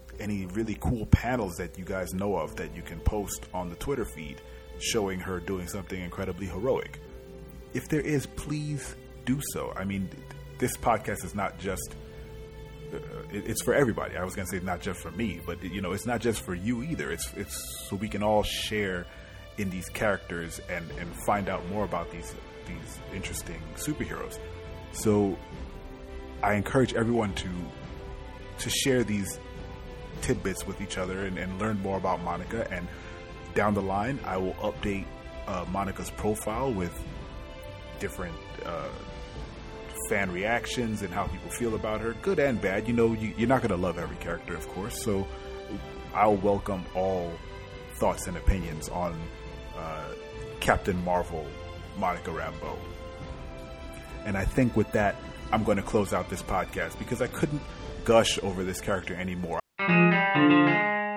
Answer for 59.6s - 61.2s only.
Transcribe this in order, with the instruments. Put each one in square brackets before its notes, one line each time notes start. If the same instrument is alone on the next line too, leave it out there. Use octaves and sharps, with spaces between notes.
[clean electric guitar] G3
[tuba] F3 [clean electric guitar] G#3
[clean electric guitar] G3
[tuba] D3 [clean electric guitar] F3
[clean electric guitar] F3
G#3